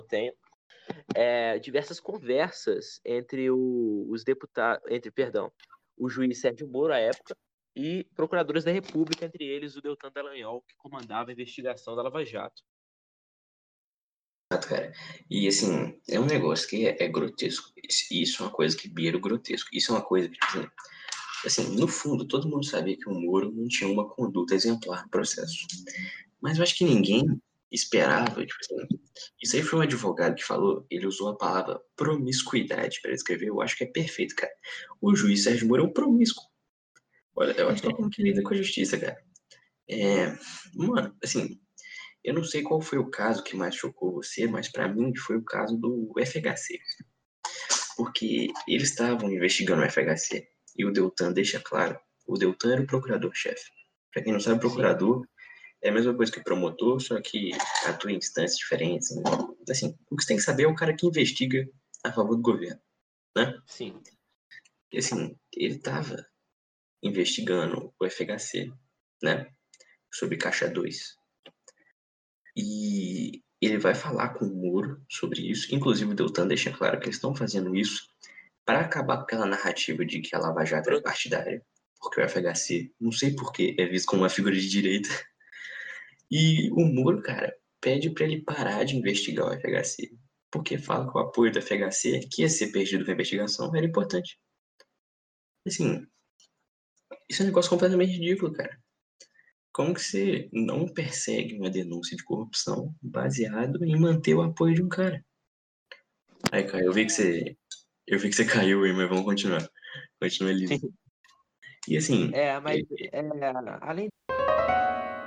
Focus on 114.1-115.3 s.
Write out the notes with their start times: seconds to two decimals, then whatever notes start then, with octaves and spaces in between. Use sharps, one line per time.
114.29 C5
114.39 C#5
114.48 D#5
114.58 E5
114.68 F#5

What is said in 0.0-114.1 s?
tenha, é, diversas conversas entre o- os deputados, entre, perdão, o juiz Sérgio Moro, à época, e procuradores da República, entre eles o Deltan Dallagnol, que comandava a investigação da Lava Jato. Cara. E assim, é um negócio que é, é grotesco. Isso, é uma coisa que beira o grotesco. Isso é uma coisa que, tipo assim, assim, no fundo, todo mundo sabia que o Moro não tinha uma conduta exemplar no processo. Mas eu acho que ninguém esperava, tipo assim, isso aí foi um advogado que falou, ele usou a palavra promiscuidade para descrever, eu acho que é perfeito, cara. O juiz Sérgio Moro é um promíscuo. Olha, eu acho que é como que lida com a justiça, cara. É, mano, assim, eu não sei qual foi o caso que mais chocou você, mas pra mim foi o caso do FHC. Porque eles estavam investigando o FHC e o Deltan deixa claro, o Deltan era o procurador-chefe. Pra quem não sabe, procurador é a mesma coisa que promotor, só que atua em instâncias diferentes. né? Assim, o que você tem que saber é o cara que investiga a favor do governo. Sim, E assim, ele estava investigando o FHC, né? Sobre Caixa 2. E ele vai falar com o Moro sobre isso. Inclusive, o Deltan deixa claro que eles estão fazendo isso para acabar com aquela narrativa de que a Lava Jato é partidária. porque o FHC, não sei porquê, é visto como uma figura de direita. E o Moro, cara, pede para ele parar de investigar o FHC, porque fala que o apoio do FHC, que ia ser perdido com a investigação, era importante. Assim, isso é um negócio completamente ridículo, cara. Como que você não persegue uma denúncia de corrupção baseado em manter o apoio de um cara? Aí, cara, eu vi que você. Eu vi que você caiu aí, mas vamos continuar. Continua ali. E assim, É, mas é, além